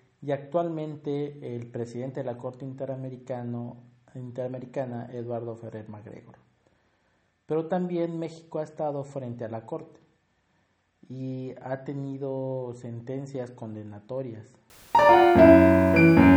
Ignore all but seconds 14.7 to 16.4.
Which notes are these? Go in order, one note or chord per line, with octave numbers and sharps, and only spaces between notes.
D5 A#5
F4 F#5
F#2 E4
E3 D7
F#2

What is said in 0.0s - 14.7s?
y actualmente el presidente de la Corte Interamericana, Eduardo Ferrer Magregor. Pero también México ha estado frente a la Corte y ha tenido sentencias condenatorias,